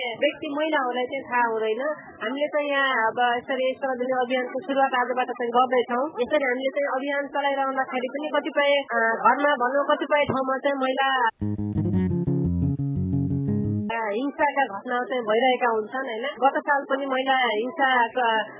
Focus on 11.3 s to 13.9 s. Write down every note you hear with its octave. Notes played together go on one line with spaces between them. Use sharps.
G#2
G#2
G#2 D#3
F3
F#2 F#3
C#3 F3
C#3 F3
F2
C#3
C#3
F#2
C#3
C#3
G#2 G#3
G#2